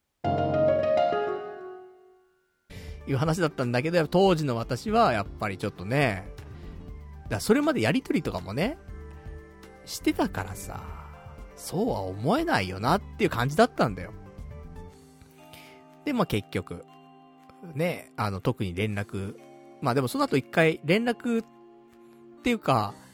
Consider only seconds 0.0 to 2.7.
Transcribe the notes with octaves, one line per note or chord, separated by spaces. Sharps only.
F#1 F#2 D#3 G#3 F5
F5
D#5
C#5
C#5
D#5
F5
G#4
F#4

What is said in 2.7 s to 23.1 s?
いう話だったんだけど、当時の私は、やっぱりちょっとね、だそれまでやりとりとかもね、してたからさ、そうは思えないよなっていう感じだったんだよ。で、まあ、結局、ね、あの、特に連絡、まあでもその後一回連絡っていうか、